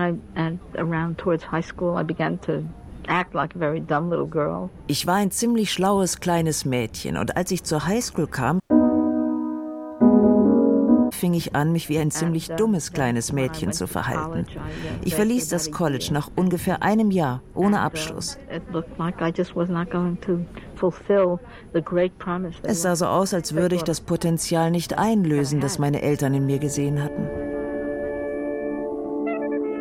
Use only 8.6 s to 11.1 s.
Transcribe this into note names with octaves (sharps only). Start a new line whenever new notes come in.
B3 D#4
G#3 B3
G#3 B3
A#3 C#4
B3 D#4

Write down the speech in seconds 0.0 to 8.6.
I and around towards high school I began to ich war ein ziemlich schlaues kleines Mädchen und als ich zur Highschool kam,